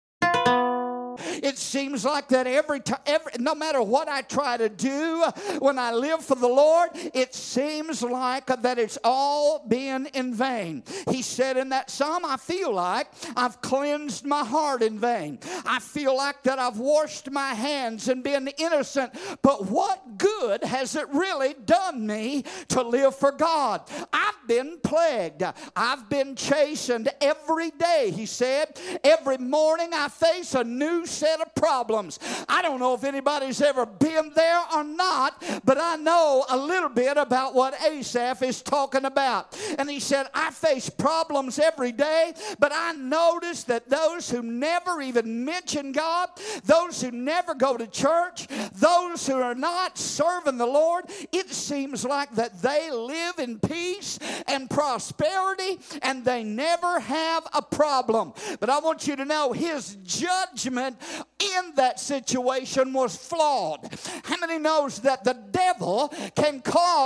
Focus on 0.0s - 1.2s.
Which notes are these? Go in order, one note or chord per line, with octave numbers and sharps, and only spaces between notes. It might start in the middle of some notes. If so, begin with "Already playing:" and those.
F4
B4
B3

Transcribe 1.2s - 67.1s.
It seems like that every time, every, no matter what I try to do when I live for the Lord, it seems like that it's all been in vain. He said in that psalm, I feel like I've cleansed my heart in vain. I feel like that I've washed my hands and been innocent. But what good has it really done me to live for God? I've been plagued. I've been chastened every day, he said. Every morning I face a new set of problems. I don't know if anybody's ever been there or not, but I know a little bit about what Asaph is talking about. And he said, I face problems every day, but I notice that those who never even mention God, those who never go to church, those who are not serving the Lord, it seems like that they live in peace and prosperity and they never have a problem. But I want you to know his judgment in that situation was flawed. How many knows that the devil can cause